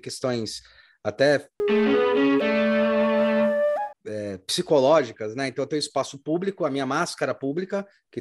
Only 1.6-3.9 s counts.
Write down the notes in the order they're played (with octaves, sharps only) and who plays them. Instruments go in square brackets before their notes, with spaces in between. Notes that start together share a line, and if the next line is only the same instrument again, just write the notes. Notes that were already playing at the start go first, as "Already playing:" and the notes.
Already playing: [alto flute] G#4
[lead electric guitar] A3
C#4
B3
C#4
[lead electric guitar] A3 [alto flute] D5
[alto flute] G#5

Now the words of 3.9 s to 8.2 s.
é, psicológicas, né? Então eu tenho espaço público, a minha máscara pública, que